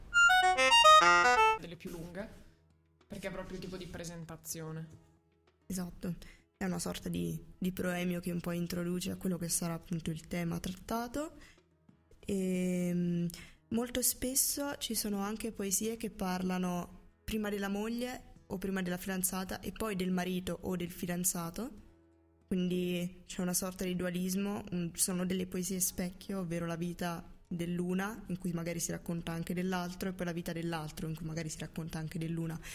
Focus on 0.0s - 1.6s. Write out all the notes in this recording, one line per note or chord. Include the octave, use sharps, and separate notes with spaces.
F6
F#5
F#4
C4
A#5
D#5
F3
B3
A4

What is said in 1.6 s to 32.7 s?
delle più lunghe, perché è proprio il tipo di presentazione. Esatto è una sorta di, di proemio che un po' introduce a quello che sarà appunto il tema trattato. E, ehm, molto spesso ci sono anche poesie che parlano prima della moglie o prima della fidanzata e poi del marito o del fidanzato. Quindi c'è una sorta di dualismo, sono delle poesie specchio, ovvero la vita dell'una in cui magari si racconta anche dell'altro e poi la vita dell'altro in cui magari si racconta anche dell'una.